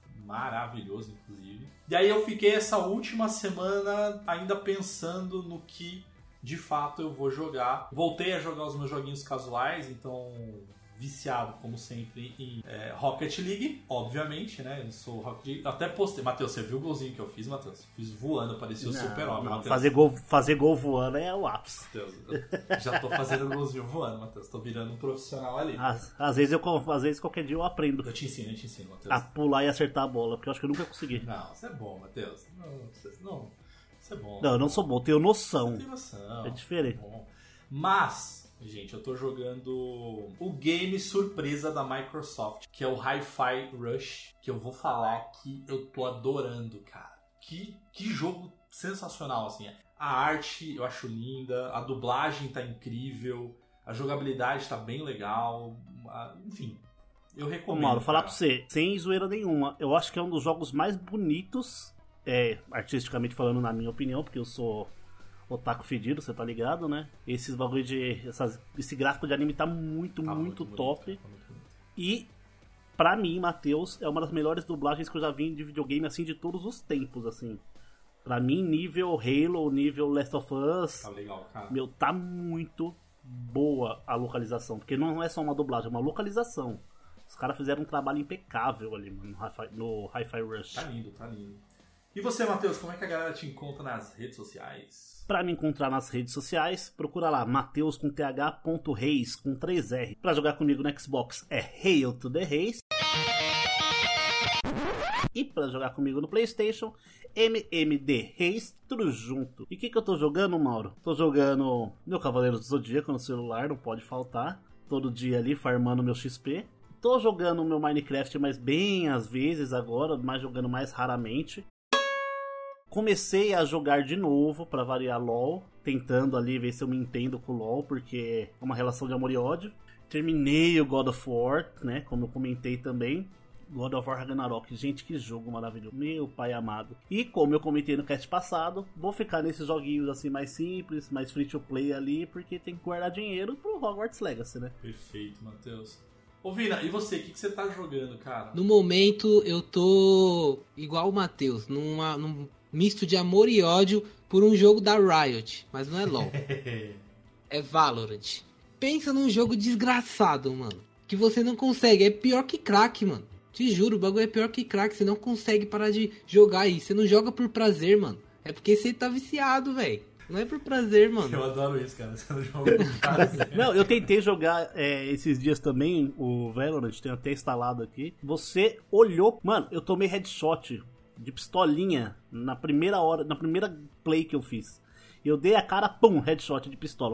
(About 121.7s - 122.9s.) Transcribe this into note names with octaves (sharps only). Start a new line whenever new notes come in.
C#5